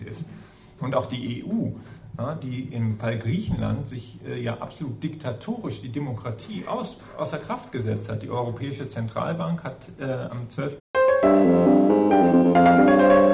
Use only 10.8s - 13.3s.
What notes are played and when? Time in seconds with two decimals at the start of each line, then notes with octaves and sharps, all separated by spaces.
10.95 C5
11.08 C#5
11.23 G2 E5
11.45 F2
11.66 G2
11.89 G#2
12.11 G2 G5
12.22 F2
12.33 F2
12.44 F2
12.55 F2 F5
12.66 F5
12.77 G2
12.88 C#5
12.99 C5
13.10 C#5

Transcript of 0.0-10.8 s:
ist. Und auch die EU die im Fall Griechenland sich äh, ja absolut diktatorisch die Demokratie aus, außer Kraft gesetzt hat. Die Europäische Zentralbank hat äh, am 12.